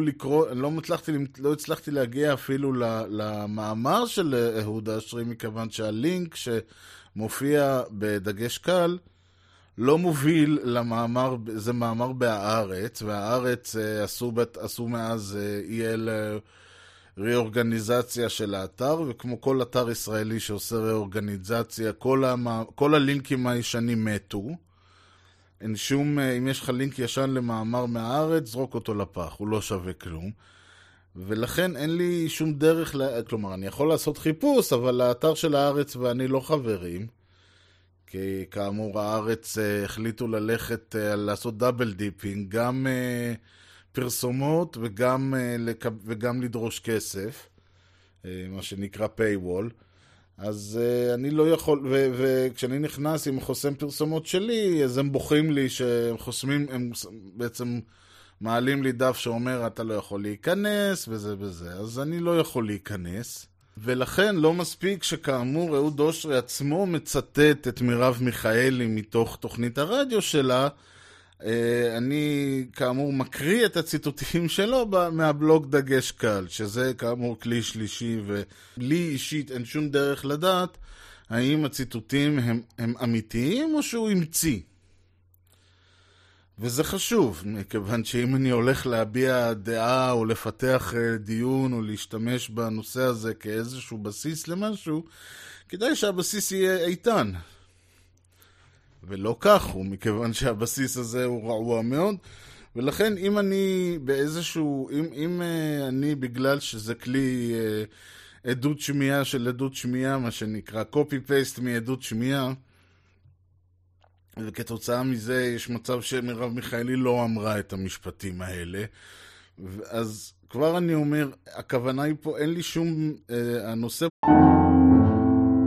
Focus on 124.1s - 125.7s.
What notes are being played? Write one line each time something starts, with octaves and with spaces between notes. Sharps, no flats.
A5
F2 D#3 F#5
A2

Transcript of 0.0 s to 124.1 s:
לקרוא, לא הצלחתי, לא הצלחתי להגיע אפילו למאמר של אהוד אשרי, מכיוון שהלינק שמופיע בדגש קל, לא מוביל למאמר, זה מאמר בהארץ, והארץ אה, עשו, עשו מאז EL אה, ריאורגניזציה של האתר, וכמו כל אתר ישראלי שעושה ריאורגניזציה, כל, המ... כל הלינקים הישנים מתו. אין שום, אה, אם יש לך לינק ישן למאמר מהארץ, זרוק אותו לפח, הוא לא שווה כלום. ולכן אין לי שום דרך, לה... כלומר, אני יכול לעשות חיפוש, אבל האתר של הארץ ואני לא חברים. כי כאמור הארץ uh, החליטו ללכת uh, לעשות דאבל דיפינג, גם uh, פרסומות וגם, אה. וגם לדרוש כסף, אה, מה שנקרא paywall. אז אה, אני לא יכול, ו- וכשאני נכנס עם חוסם פרסומות שלי, אז הם בוכים לי שהם חוסמים, הם בעצם מעלים לי דף שאומר אתה לא יכול להיכנס וזה וזה, אז אני לא יכול להיכנס. ולכן לא מספיק שכאמור אהוד אושרי עצמו מצטט את מרב מיכאלי מתוך תוכנית הרדיו שלה, אה, אני כאמור מקריא את הציטוטים שלו מהבלוג דגש קל, שזה כאמור כלי שלישי, ולי אישית אין שום דרך לדעת האם הציטוטים הם, הם אמיתיים או שהוא המציא. וזה חשוב, מכיוון שאם אני הולך להביע דעה או לפתח אה, דיון או להשתמש בנושא הזה כאיזשהו בסיס למשהו, כדאי שהבסיס יהיה איתן. ולא כך הוא, מכיוון שהבסיס הזה הוא רעוע מאוד. ולכן אם אני באיזשהו, אם, אם uh, אני בגלל שזה כלי uh, עדות שמיעה של עדות שמיעה, מה שנקרא copy-paste מעדות שמיעה, וכתוצאה מזה יש מצב שמרב מיכאלי לא אמרה את המשפטים האלה. אז כבר אני אומר, הכוונה היא פה, אין לי שום, אה, הנושא